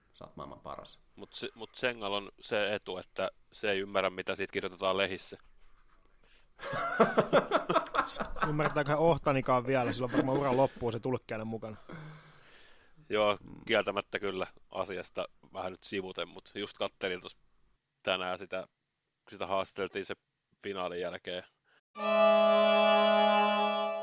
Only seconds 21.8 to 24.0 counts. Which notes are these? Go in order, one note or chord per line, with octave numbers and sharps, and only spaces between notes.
G#3 D5 E5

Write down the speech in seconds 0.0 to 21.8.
oot maailman paras. Mutta se, mut Sengal on se etu, että se ei ymmärrä, mitä siitä kirjoitetaan lehissä. Ymmärtääkö Ohtanikaan vielä, silloin varmaan uran loppuu se tulkkeinen mukana. Joo, kieltämättä kyllä asiasta vähän nyt sivuten, mutta just kattelin tuossa tänään sitä sitä haasteltiin se finaalin jälkeen